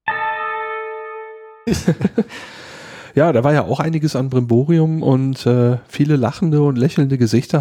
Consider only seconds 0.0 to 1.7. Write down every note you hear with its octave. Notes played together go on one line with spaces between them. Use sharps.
A4 D#5 A5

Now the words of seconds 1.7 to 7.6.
witzig. Ja, da war ja auch einiges an Brimborium und äh, viele lachende und lächelnde Gesichter